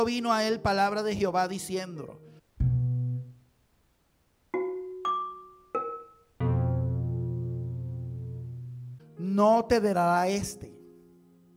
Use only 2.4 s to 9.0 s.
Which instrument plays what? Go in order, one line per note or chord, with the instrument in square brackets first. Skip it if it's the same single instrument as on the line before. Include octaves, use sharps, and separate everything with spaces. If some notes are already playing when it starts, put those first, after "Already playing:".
[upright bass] B2
[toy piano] F#4
D6
A#4
[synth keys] F2 [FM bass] B2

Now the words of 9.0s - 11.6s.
no te dará este,